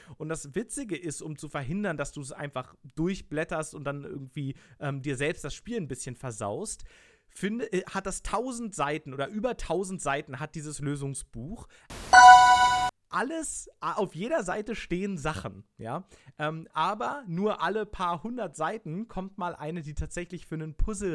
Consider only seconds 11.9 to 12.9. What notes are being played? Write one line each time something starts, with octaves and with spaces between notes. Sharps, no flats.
F#5 B5 F#6